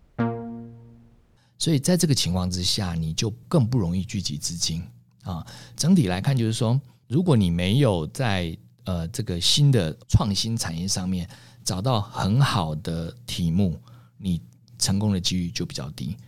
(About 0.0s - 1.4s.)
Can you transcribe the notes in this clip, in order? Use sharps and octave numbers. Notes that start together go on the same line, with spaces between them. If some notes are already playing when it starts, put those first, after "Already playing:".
A#2 A#3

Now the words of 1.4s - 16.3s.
所以在这个情况之下，你就更不容易聚集资金啊。整体来看，就是说，如果你没有在呃这个新的创新产业上面找到很好的题目，你成功的几率就比较低。